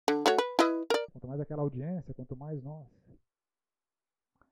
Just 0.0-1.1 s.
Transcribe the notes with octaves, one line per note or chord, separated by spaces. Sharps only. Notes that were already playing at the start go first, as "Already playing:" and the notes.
D3
A3 F#4 C#5
B4
E4 B4 D#5
A#4 D5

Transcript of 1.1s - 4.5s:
quanto mais aquela audiência, quanto mais nós.